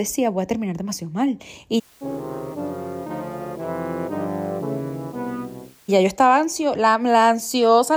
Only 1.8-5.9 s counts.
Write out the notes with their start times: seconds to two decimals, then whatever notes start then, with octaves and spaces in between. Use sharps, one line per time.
2.01 C#2 C3 D#3 C#4
2.53 F#2 C#3 F3 D4
3.05 D2 C#3 F3 D#4
3.57 F2 C3 E3 E4
4.08 G2 D3 F3 D#4
4.60 D#2 C#3 E3 A3
5.12 C2 B2 B3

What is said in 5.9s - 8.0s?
ya yo estaba ansio la, ansiosa,